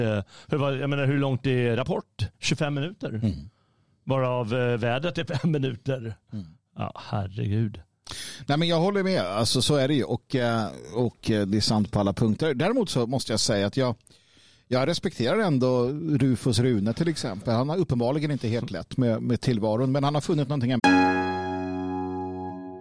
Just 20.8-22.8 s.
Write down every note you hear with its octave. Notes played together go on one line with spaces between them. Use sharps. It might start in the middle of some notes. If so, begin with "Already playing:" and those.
F#2 C#4 G#5